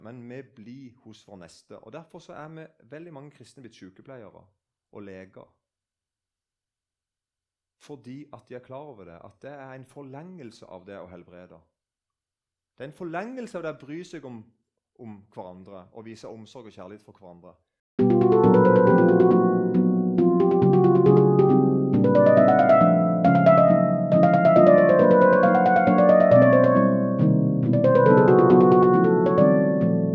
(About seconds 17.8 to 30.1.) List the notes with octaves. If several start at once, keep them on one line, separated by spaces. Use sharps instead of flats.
B2 G3 B3 G4
F4
F#4
A4
A#2 F#3 B3 D4 A#4
B4
C5
B4
F3 A3 C4 D#4 G4
F4
F#4
F#4
F#3 A#3 D#4 F#4
F#3 B3 D#4
F3 G#3 C4 F4
G4
G4
C#3 F#3 A#3 G4
F#4
F4
F#4
C#3 F#3 A3 D4 G#4
G#4
G4
G3 C4 D#4
A#2 G3 A#3 D4
B4
D5
D#5
G3 C4 D#4 E5
F#5
F5
E5
F3 A3 D4 F4
C#3 F3 G#3 C#4 F5
F5
E5
D#5
F#3 A#3 D#4
D3 F3 G#3 C#4 E4 D#5
F5
F5
E5
G3 A#3 D4 F4 D#5
D5
C#5
C5
F#3 A#3 D4 B4
B4
C5
C#5
F#3 A#3 D#4 F5
F#5
F#5
F5
F#3 A#3 D4 C#5
D5
D#5
E5
B2 G#3 C4 D5
C#5
C5
C#5
G3 C4 E4
C3 D#3 G3 A#3 D#4
B2 G#3 B3 E4
D5
C5
B4
C#3 F#3 B3 D#4 A4
G#4
F#4
F4
F#3 B3 D#4 F#4
F#4
F#4
F#4
F3 A3 C#4 E4
A4
C#5
D#3 G3 C4 D#4 D5
A#2 F3 A3